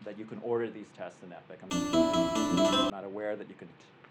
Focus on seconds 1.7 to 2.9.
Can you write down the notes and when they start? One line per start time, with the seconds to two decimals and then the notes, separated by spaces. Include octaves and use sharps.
1.71 F2 D4
1.93 E2 E4
2.14 F2 E4
2.35 A2 D4
2.51 F2
2.57 G2 E4
2.65 D4
2.73 C4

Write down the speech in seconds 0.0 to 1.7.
that you can order these tests in Epic. I'm